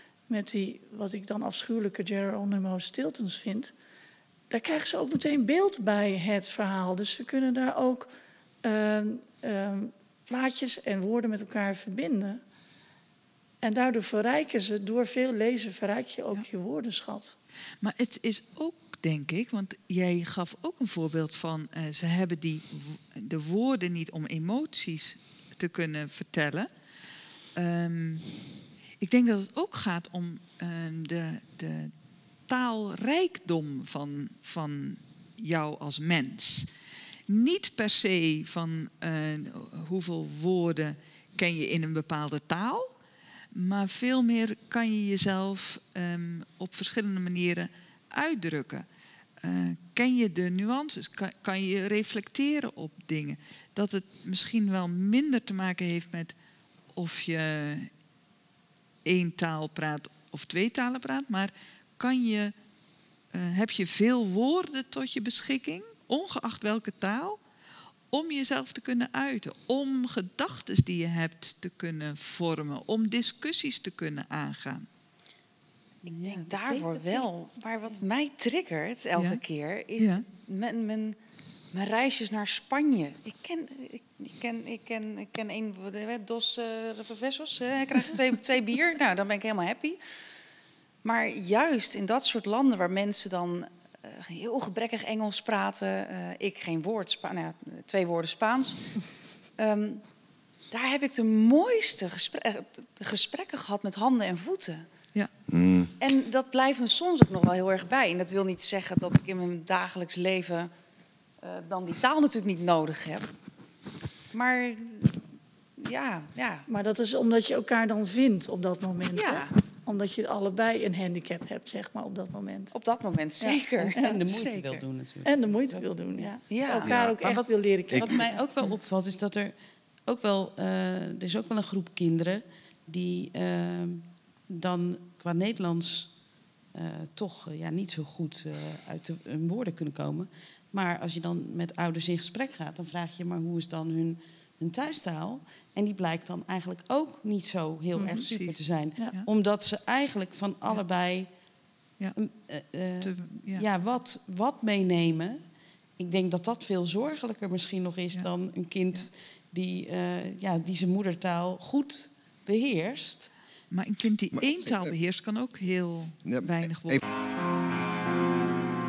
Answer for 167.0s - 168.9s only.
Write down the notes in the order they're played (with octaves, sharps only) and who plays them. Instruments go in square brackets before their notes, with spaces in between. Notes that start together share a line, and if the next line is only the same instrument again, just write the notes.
[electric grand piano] G#2 [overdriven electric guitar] C3
[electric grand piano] F3 C4 F4
[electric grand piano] G#2 [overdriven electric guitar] B2
[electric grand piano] F3 C4 F4
G#2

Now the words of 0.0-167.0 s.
met die, wat ik dan afschuwelijke Geronimo Stiltons vind, daar krijgen ze ook meteen beeld bij het verhaal. Dus ze kunnen daar ook uh, uh, plaatjes en woorden met elkaar verbinden. En daardoor verrijken ze, door veel lezen verrijk je ook je woordenschat. Maar het is ook, denk ik, want jij gaf ook een voorbeeld van... Uh, ze hebben die, de woorden niet om emoties te kunnen vertellen. Um, ik denk dat het ook gaat om uh, de, de taalrijkdom van, van jou als mens. Niet per se van uh, hoeveel woorden ken je in een bepaalde taal, maar veel meer kan je jezelf um, op verschillende manieren uitdrukken. Uh, ken je de nuances? Kan, je reflecteren op dingen? Dat het misschien wel minder te maken heeft met of je één taal praat of twee talen praat, maar kan je, uh, heb je veel woorden tot je beschikking, ongeacht welke taal, om jezelf te kunnen uiten, om gedachten die je hebt te kunnen vormen, om discussies te kunnen aangaan. Ik denk daarvoor wel. Maar wat mij triggert elke keer is mijn, mijn, mijn, reisjes naar Spanje. Ik ken, ik, ik ken, ik ken, ik ken een, dos uh, professors. Uh, ik krijg twee, twee bier. Nou, dan ben ik helemaal happy. Maar juist in dat soort landen waar mensen dan heel gebrekkig Engels praten, uh, ik geen woord, Spa nou, twee woorden Spaans. um, daar heb ik de mooiste eh, gesprekken gehad met handen en voeten. Ja. Mm. En dat blijft me soms ook nog wel heel erg bij. En dat wil niet zeggen dat ik in mijn dagelijks leven uh, dan die taal natuurlijk niet nodig heb. Maar ja, ja. Maar dat is omdat je elkaar dan vindt op dat moment. Ja. Hè? Omdat je allebei een handicap hebt, zeg maar, op dat moment. Op dat moment, zeker. Ja. En de moeite zeker. wil doen natuurlijk. En de moeite wil doen, ja. ja. Elkaar ook echt wat, wil leren kennen. Wat mij ook wel opvalt, is dat er ook wel... Uh, er is ook wel een groep kinderen die uh, dan qua Nederlands... Uh, toch ja, niet zo goed uit de, hun woorden kunnen komen. Maar als je dan met ouders in gesprek gaat, dan vraag je maar hoe is dan hun hun thuistaal. En die blijkt dan eigenlijk ook niet zo heel erg super te zijn. Omdat ze eigenlijk van allebei ja. Uh, uh, te, ja. wat, wat meenemen. Ik denk dat dat veel zorgelijker misschien nog is dan een kind die, uh, ja, die zijn moedertaal goed beheerst. Maar een kind die maar, één taal beheerst kan ook heel weinig worden.